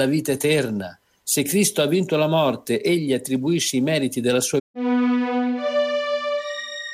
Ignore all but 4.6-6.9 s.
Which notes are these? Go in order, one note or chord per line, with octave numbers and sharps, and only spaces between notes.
B3
D5
A#6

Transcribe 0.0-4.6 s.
vita eterna. Se Cristo ha vinto la morte, egli attribuisce i meriti della sua